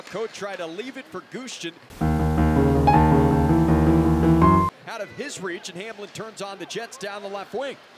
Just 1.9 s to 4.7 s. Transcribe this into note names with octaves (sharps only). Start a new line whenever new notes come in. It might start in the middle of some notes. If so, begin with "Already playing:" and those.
D#2
D#2
D#2
C#3
D#2
G#5
D#2 A5
C#3
D#2
E3
D#2
E3
D#2
E3
F#2 C6